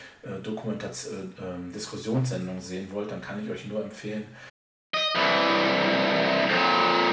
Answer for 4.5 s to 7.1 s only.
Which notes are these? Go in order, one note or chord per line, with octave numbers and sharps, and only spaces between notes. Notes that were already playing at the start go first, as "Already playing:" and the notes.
D#5
C2 E3
F2 A#2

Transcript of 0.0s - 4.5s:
äh, Dokumentation, äh, ähm, Diskussionssendung sehen wollt, dann kann ich euch nur empfehlen,